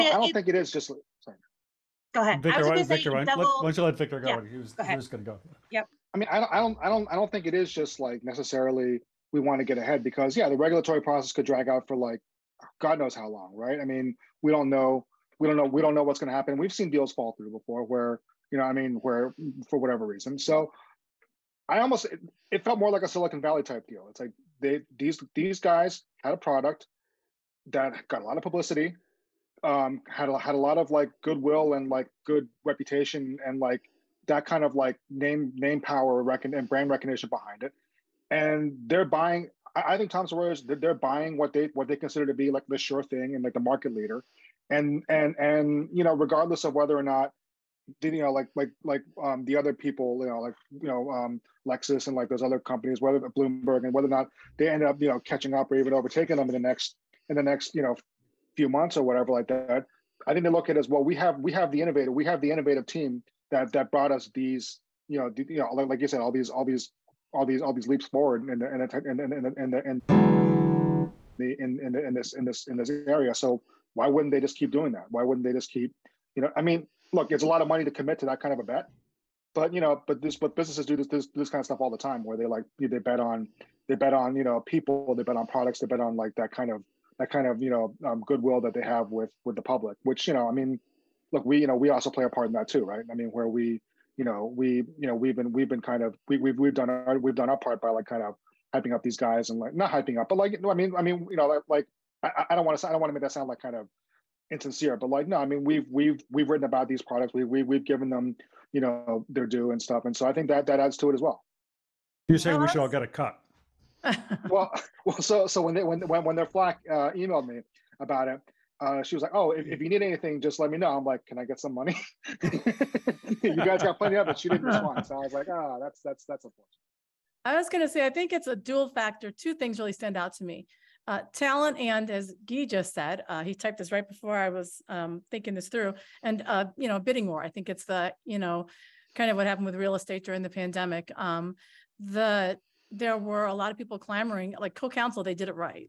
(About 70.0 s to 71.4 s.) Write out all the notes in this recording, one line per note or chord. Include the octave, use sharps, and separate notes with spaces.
D3 E3 F#3 G#3 B3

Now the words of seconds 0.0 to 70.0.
don't, mean, I don't it- think it is just. Sorry. go ahead. Victor, was why, going to Victor why, let, why don't you let Victor go? Yeah, he was, go he was going to go. Yep. I mean, I don't, I don't, I don't, I don't think it is just like necessarily we want to get ahead because yeah, the regulatory process could drag out for like God knows how long, right? I mean, we don't know, we don't know, we don't know what's going to happen. We've seen deals fall through before, where you know, I mean, where for whatever reason. So, I almost it, it felt more like a Silicon Valley type deal. It's like they these these guys had a product that got a lot of publicity, um, had a, had a lot of like goodwill and like good reputation and like that kind of like name name power recon- and brand recognition behind it, and they're buying. I, I think Thomson Reuters they're, they're buying what they what they consider to be like the sure thing and like the market leader, and and and you know regardless of whether or not you know like like like um the other people you know like you know um Lexis and like those other companies whether Bloomberg and whether or not they end up you know catching up or even overtaking them in the next in the next you know few months or whatever like that I think they look at it as well we have we have the innovator, we have the innovative team that that brought us these you know the, you know like, like you said all these all these all these all these leaps forward in the in the in the in the in